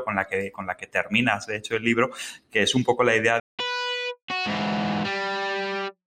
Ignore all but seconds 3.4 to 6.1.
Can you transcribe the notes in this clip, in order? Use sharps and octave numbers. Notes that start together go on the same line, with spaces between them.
B4
F#4
G#2 E3
G3